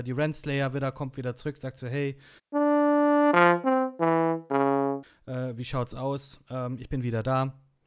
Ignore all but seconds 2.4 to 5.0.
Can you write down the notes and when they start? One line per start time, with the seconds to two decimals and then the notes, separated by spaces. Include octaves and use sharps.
2.54 D4
3.33 F3
3.64 C4
4.00 E3
4.51 C#3